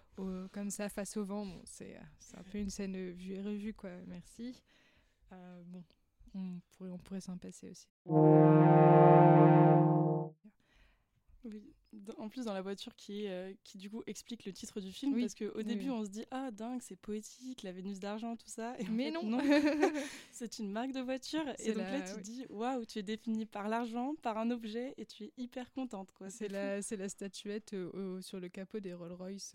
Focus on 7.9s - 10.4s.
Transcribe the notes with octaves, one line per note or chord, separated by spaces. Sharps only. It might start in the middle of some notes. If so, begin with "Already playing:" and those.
D#3 F3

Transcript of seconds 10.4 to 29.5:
Hein. Oui, en plus dans la voiture qui, est, euh, qui du coup explique le titre du film, parce qu'au début on se dit ah dingue c'est poétique, la Vénus d'argent, tout ça. Et Mais non, c'est une marque de voiture. Et donc là tu te dis waouh, tu es définie par l'argent, par un objet et tu es hyper contente. quoi. C'est la, la statuette euh, sur le capot des Rolls Royce.